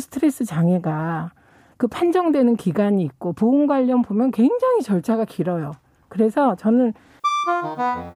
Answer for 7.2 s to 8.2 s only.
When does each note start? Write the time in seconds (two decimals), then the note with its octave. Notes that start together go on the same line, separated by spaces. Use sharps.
7.24 D6
7.47 F4
7.63 D#3
7.78 B3
7.95 F2